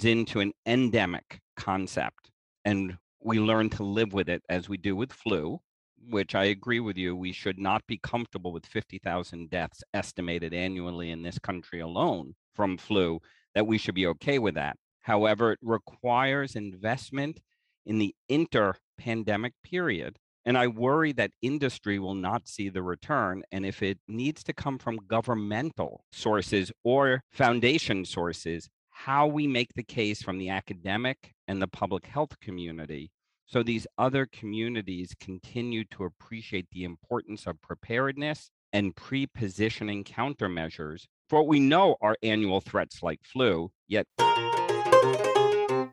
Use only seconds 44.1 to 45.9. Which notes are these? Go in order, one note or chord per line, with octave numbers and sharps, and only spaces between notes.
F3 G#3 A#4
A#2
G#3
F3
A#2 G#4
F3 G#3
C5
C3 A#4
D#5
G#3
C5
C3 G#4
G#3
C3 C4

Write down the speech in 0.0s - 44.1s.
into an endemic concept and we learn to live with it as we do with flu, which I agree with you, we should not be comfortable with 50,000 deaths estimated annually in this country alone from flu, that we should be okay with that. However, it requires investment in the inter pandemic period and I worry that industry will not see the return. And if it needs to come from governmental sources or foundation sources, how we make the case from the academic and the public health community so these other communities continue to appreciate the importance of preparedness and pre positioning countermeasures for what we know are annual threats like flu, yet